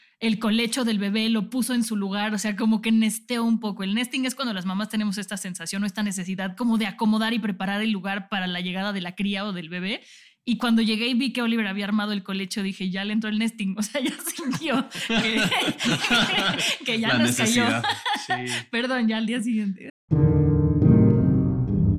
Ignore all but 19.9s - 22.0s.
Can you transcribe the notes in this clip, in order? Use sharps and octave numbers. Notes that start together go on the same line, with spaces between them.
D1 E2 D3 D#3
A2 C3 D#3 F#3
F#1 B1
D#1 G#1 E2 G2